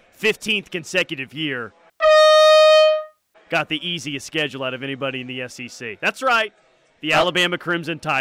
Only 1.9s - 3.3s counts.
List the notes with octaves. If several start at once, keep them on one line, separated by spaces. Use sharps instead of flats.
D#5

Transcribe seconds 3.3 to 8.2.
got the easiest schedule out of anybody in the SEC? That's right, the Alabama Crimson Tide.